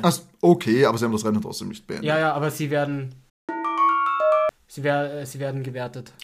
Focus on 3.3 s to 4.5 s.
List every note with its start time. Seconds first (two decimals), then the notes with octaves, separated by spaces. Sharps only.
3.49 E4
3.65 D6
3.78 C#6
3.89 F6
4.06 E6
4.20 D#5
4.32 D6